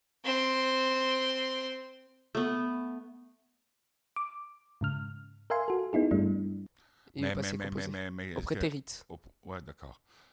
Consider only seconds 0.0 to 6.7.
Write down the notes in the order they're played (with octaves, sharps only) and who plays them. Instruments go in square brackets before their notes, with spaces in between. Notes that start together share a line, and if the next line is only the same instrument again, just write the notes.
[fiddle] C4 C6
[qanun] A3 B3
[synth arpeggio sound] D6
G#2 C#3 F6
A#4 E5 F5 G#5 C6
F#4 A4
B3 D#4 E4 G#4
G2 G3 A3 D4 E4